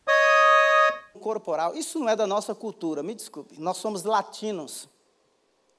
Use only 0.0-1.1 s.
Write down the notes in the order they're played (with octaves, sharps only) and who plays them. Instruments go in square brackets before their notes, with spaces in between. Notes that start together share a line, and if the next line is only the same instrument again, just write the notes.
[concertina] C#5 D#5 D#6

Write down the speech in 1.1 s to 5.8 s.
corporal. Isso não é da nossa cultura, me desculpe. Nós somos latinos.